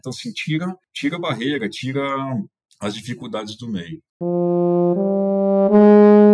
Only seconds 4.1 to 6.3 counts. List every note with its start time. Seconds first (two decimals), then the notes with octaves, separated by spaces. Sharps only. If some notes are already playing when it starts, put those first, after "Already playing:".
4.22 F3
4.96 G3
5.70 G#3